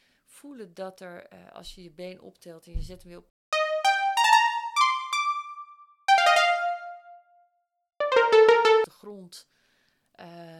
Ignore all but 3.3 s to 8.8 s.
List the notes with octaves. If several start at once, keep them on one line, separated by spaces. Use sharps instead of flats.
D#5
G5
A#5
A5
A#5
D6
C6
D6
G5
F5
D#5
F5
D5
C5
A#4
A4
A#4
A4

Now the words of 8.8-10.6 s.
de grond, eh,